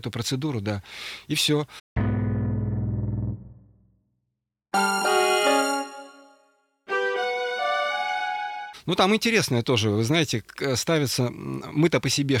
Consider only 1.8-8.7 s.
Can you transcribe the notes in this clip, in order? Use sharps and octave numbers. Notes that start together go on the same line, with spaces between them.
B1 G#2 B3
G3 G4 A4 F6
F#4 G#4 D#5 G5
C#4 D5
G4 B4
F#5
D5 F5
G#5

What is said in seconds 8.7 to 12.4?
Ну, там интересное тоже, вы знаете, ставится... Мы-то по себе